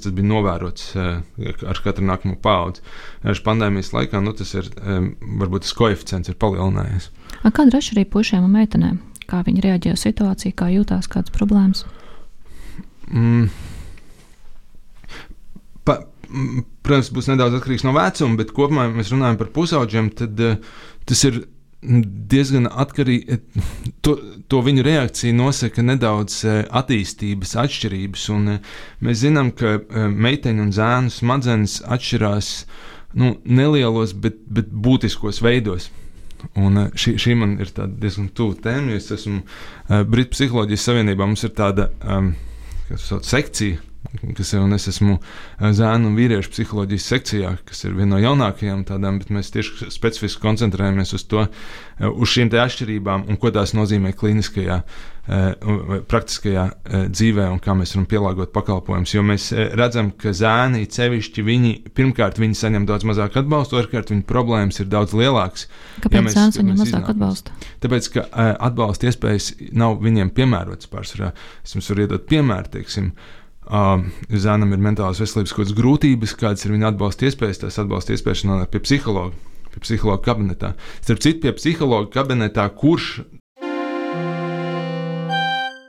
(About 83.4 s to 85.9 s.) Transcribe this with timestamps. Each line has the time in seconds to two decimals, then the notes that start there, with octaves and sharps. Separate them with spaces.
83.61 C4 D4 F4
84.13 E3
85.29 G5 G6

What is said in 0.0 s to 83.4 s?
Tas bija novērots ar katru nākamo paudzi. Ar pandēmijas laikā nu, tas ir varbūt tas koeficients ir palielinājies. Kāda ir atšķirība pušiem un meitenēm? Kā viņi reaģē uz situāciju, kā jūtās, kādas problēmas? Mm. Pa, protams, būs nedaudz atkarīgs no vecuma, bet kopumā, ja mēs runājam par pusauģiem, tad tas ir diezgan atkarīgi. To, to viņu reakciju nosaka nedaudz e, attīstības atšķirības. Un, e, mēs zinām, ka e, meiteņu un zēnu smadzenes atšķirās nu, nelielos, bet, bet būtiskos veidos. Un šī, šī man ir diezgan tuva tēma, jo es esmu Britu psiholoģijas savienībā. Mums ir tāda um, sekcija, kas jau es esmu eh, zēnu un vīriešu psiholoģijas sekcijā, kas ir viena no jaunākajām tādām, bet mēs tieši specifiski koncentrējamies uz to, eh, uz šīm atšķirībām un ko tās nozīmē klīniskajā, eh, praktiskajā dzīvē un kā mēs varam pielāgot pakalpojumus. Jo mēs redzam, ka zēni cevišķi viņi pirmkārt viņi saņem daudz mazāk atbalstu, otrkārt viņu problēmas ir daudz lielākas. Kāpēc ja mēs, zēns saņem mazāk atbalstu? Tāpēc, ka atbalsta iespējas nav viņiem piemērotas pārsvarā. Es jums varu iedot piemēru, teiksim, Uh, Zēnam ir mentālās veselības kaut kādas grūtības, kādas ir viņa atbalsta iespējas. Tās atbalsta iespējas nonākt pie psihologa, pie psihologa kabinetā. Starp citu, pie psihologa kabinetā, kurš